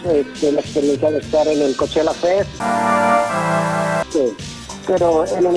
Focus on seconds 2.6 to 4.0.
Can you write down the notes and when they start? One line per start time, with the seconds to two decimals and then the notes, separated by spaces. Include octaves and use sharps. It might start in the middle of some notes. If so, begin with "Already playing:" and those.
Already playing: A2 G3 A#3 D4
2.85 D5 F5
3.28 A2 E3 G3 C5 E5
3.72 C5 E5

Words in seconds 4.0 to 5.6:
este, pero en el